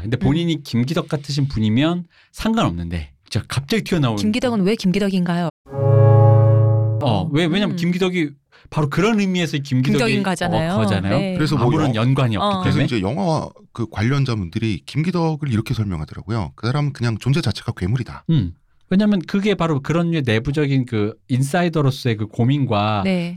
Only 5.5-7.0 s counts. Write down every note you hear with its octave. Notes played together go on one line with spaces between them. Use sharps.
A2 C#3